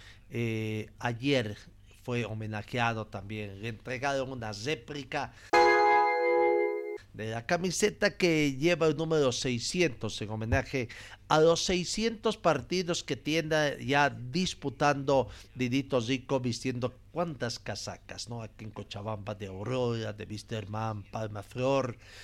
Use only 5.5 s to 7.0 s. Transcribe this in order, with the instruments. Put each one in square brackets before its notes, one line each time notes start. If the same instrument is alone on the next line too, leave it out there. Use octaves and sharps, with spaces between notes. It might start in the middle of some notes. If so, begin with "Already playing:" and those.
[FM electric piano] F4 G#4 B4 G#5 C7